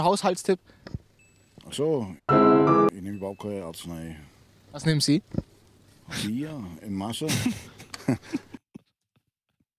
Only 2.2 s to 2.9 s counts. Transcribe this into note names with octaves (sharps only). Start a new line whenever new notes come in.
D3 G#3 C4 E4 E6
E3 G#3 D6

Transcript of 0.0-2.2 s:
Haushaltstipp? Ach so,